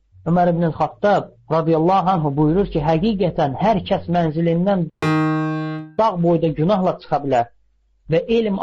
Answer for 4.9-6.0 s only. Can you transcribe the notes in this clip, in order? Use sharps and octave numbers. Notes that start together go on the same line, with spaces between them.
D#3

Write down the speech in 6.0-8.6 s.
dağ boyda günahla çıxa bilər və elm